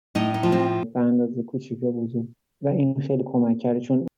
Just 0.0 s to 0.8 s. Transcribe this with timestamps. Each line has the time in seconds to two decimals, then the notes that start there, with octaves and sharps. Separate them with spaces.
0.15 A2 D#4
0.34 D#4
0.43 F3
0.52 C4